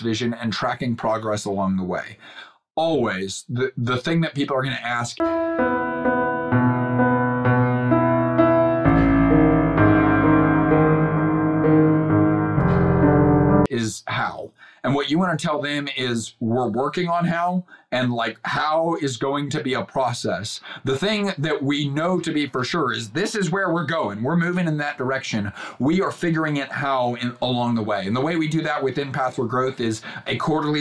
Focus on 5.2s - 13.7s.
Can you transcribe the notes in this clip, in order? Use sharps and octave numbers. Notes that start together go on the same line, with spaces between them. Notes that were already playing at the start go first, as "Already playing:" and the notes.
Already playing: E4
B3
B3
B2
B3
B2
E4
E4
A1
D#3
G#2
D#3
D#3
D#3
D#3
G#2
F1
D3
G3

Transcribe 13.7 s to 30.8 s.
is how. And what you want to tell them is we're working on how and like how is going to be a process. The thing that we know to be for sure is this is where we're going. We're moving in that direction. We are figuring it how in, along the way. And the way we do that within Path for Growth is a quarterly